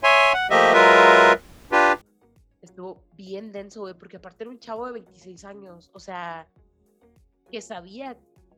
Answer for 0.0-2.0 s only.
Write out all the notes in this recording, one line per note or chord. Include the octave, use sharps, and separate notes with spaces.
C#5 E5 G#5 C6
F#5
F3 A3 A#3 G4 D#5 E5
F#3 G#3 F4 A#4 B4 E5
D4 F4 G4 B4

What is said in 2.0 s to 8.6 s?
Estuvo bien denso, güey, porque aparte era un chavo de 26 años, o sea, que sabía